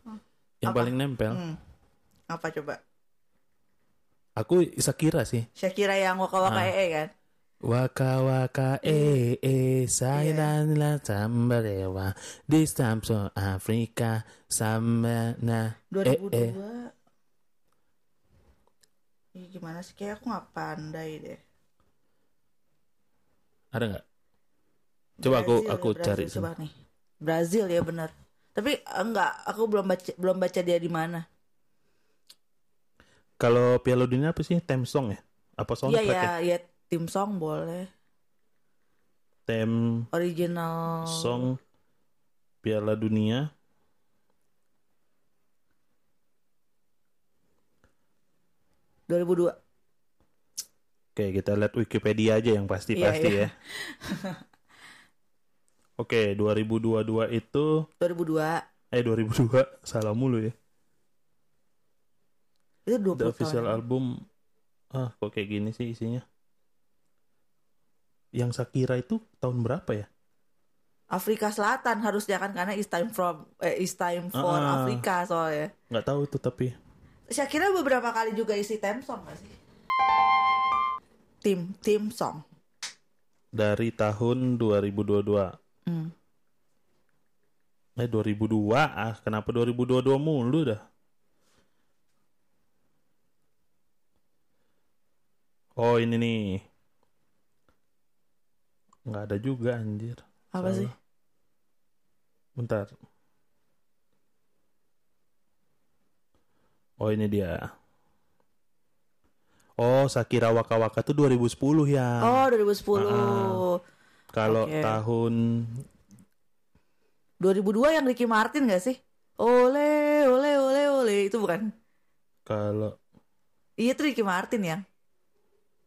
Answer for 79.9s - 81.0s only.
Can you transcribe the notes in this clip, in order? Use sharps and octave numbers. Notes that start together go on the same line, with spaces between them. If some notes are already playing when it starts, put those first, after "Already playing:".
Already playing: C6
G5
A5
G5
D6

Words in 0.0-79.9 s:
yang paling nempel. Hmm. Apa coba? Aku Shakira sih. Shakira yang waka waka Ah. ee kan? Waka waka eh eh saya la this time so Afrika sama na eh 2002 eh Ih, gimana sih kayak aku nggak pandai deh ada nggak? Coba aku Brazil, aku Brazil, cari coba nih Brazil ya benar tapi eh, enggak aku belum baca belum baca dia di mana Kalau Piala Dunia apa sih? Theme song ya? Apa iya soundtrack ya ya? ya tim song boleh Theme original song Piala Dunia. dua 2002 Oke, kita lihat Wikipedia aja yang pasti-pasti Iya, iya. ya. Oke, 2022 itu 2002 eh 2002 salah mulu ya. itu 20 The tahun official yang- album ah kok kayak gini sih isinya. Yang Shakira itu tahun berapa ya? Afrika Selatan harusnya kan karena is time from eh, is time for Ah. Afrika soalnya Nggak tahu itu tapi Shakira beberapa kali juga isi theme song gak sih